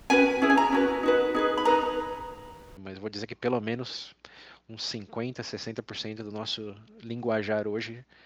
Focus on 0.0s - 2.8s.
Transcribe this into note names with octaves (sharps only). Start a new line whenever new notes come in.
C#4 F#4 B4 G#5
C#4 E4 G#4
G#5
A#5
C#4 F#4 B4
D#4 F#4 B4
D#4 G#4 B4
B5
D#4 G#4 B4 A#5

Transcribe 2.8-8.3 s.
Mas vou dizer que pelo menos uns 50%, 60% do nosso linguajar hoje